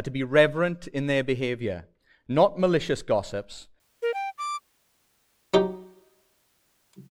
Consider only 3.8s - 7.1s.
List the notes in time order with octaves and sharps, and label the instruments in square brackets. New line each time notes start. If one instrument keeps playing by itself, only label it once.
[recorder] A#4
G5
D6
[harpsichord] F#3 D#4 G4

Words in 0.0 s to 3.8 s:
to be reverent in their behavior, not malicious gossips,